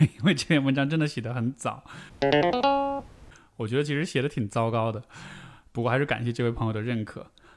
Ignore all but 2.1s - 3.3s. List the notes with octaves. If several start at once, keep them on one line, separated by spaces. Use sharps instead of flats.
C#3
D3
F3
B3
C#4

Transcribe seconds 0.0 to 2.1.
因为这篇文章真的写得很早，